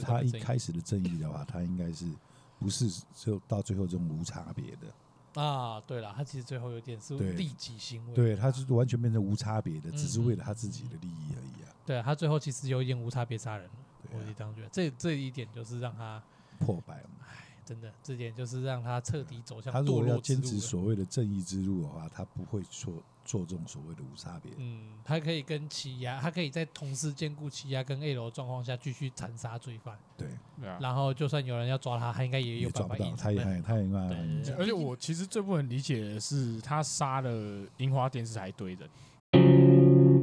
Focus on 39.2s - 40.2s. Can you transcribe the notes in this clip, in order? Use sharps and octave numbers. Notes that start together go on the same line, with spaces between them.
C#3 F3 F#3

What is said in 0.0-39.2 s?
他一开始的正义的话，他应该是不是就到最后这种无差别的。啊，对了，他其实最后有点是利己行为，对，他是完全变成无差别的，只是为了他自己的利益而已啊。对，他最后其实有一点无差别杀人了，我也这样觉得。这这一点就是让他破败了。哎，真的，这点就是让他彻底走向。他如果要坚持所谓的正义之路的话，他不会说。做这种所谓的无差别，嗯，他可以跟欺压，他可以在同时兼顾欺压跟 A 楼状况下继续残杀罪犯，对，然后就算有人要抓他，他应该也有办法抓不到，他也他也应该。而且我其实最不能理解的是，他杀了樱花电视台一堆人，